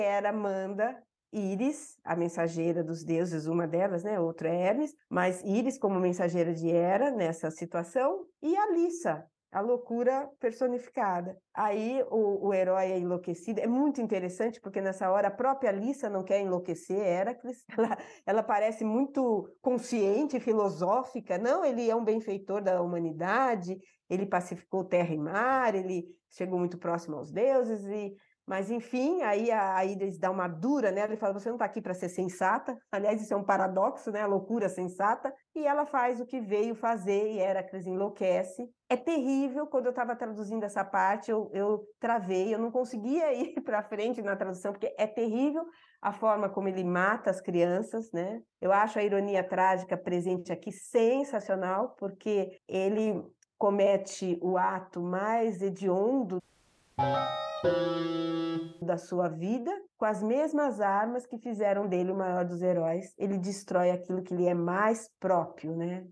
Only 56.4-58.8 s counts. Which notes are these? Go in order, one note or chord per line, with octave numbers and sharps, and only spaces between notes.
C3 C#5 F5 G#5
D#5 G5 E6
E3 E4 F4 C5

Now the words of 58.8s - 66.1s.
da sua vida, com as mesmas armas que fizeram dele o maior dos heróis. Ele destrói aquilo que lhe é mais próprio, né?